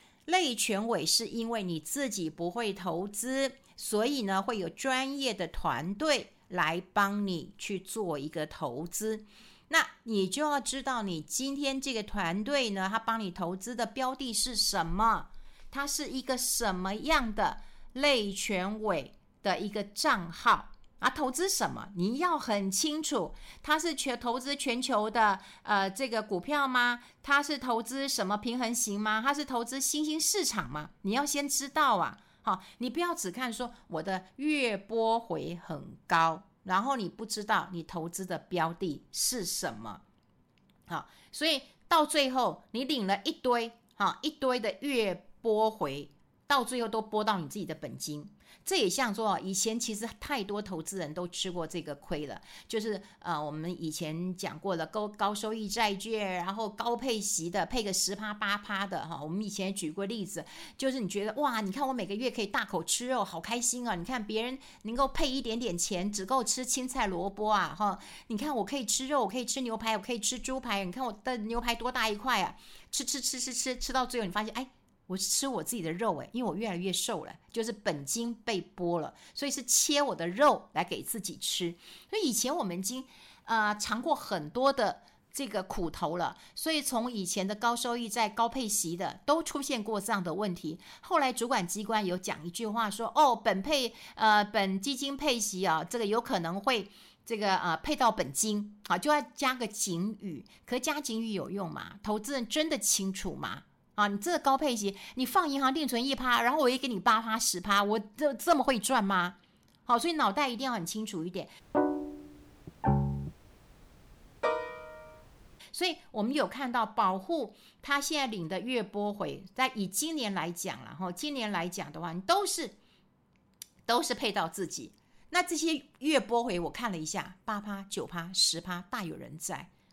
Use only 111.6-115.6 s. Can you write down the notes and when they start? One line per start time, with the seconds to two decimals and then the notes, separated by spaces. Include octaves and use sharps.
111.75 D4 D#4 F#4 B4
112.84 C#2 C#4 G5 A5
114.43 A#4 B4 D#5 D6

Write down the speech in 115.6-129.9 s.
所以我们有看到保护他现在领的月拨回，在以今年来讲了哈，今年来讲的话，你都是都是配到自己。那这些月拨回我看了一下，八趴九趴十趴大有人在，